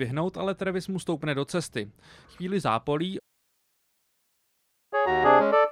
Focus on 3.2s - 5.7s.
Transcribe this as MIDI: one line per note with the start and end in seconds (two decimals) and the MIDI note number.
4.93 5.05 68
4.93 5.05 73
5.06 5.24 39
5.06 5.24 66
5.06 5.24 82
5.24 5.39 48
5.24 5.39 62
5.24 5.39 68
5.40 5.50 56
5.40 5.50 61
5.52 5.64 69
5.52 5.64 74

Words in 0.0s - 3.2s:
vyhnout, ale Travis mu stoupne do cesty. Chvíli zápolí,